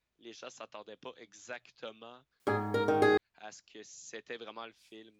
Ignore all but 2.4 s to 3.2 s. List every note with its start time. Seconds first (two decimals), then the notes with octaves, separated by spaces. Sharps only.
2.47 G#2 G#4
2.74 A#4
2.88 D#3
3.02 G#4